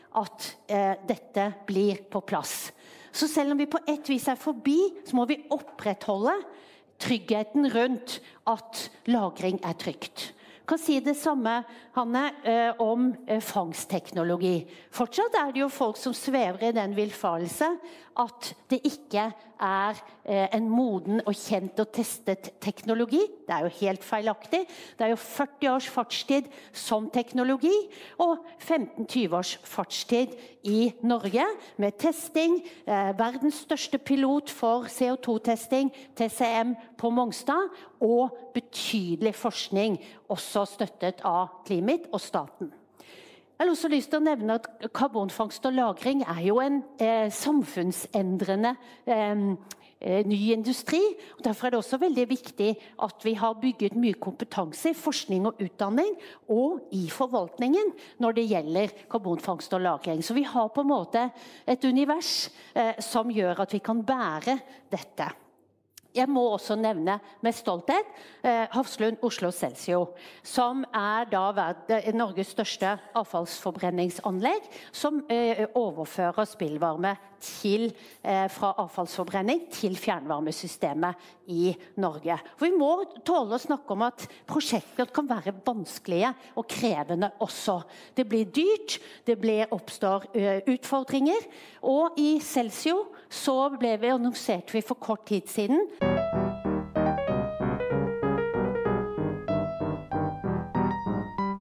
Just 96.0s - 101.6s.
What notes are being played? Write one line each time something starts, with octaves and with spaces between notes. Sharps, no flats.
E2 B2 G3 C#5
E5
E2 B2 G3
D#2 D#3 G3
D#2 D#3 G3 D#5
G5
C#5
C#2 B2 G3 D#5
C#2 B2 G3
B4
C#2 C#3 G3 A#4
A#4
C#2 C#3 G3 G#4
A#4
B1 B2 G3 A#4
B4
A#4
B1 B2 G3 G#4
G1 G2 D#3 G3
G1 G2 D#3 G3 E5
G1 G2 D#3
G1 G2 D#3 G5
E2 B2 G3
E2 B2 G3 A#5
A#5
A#1 G#2 G3
G3 B5